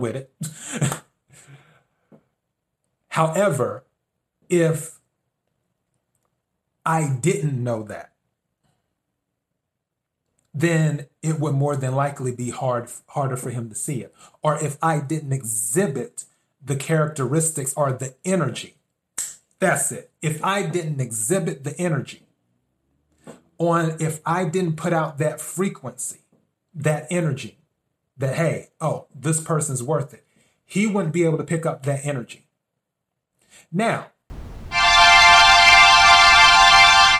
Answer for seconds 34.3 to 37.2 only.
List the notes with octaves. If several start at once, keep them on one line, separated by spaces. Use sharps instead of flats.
F5 G5 A5 C6 D6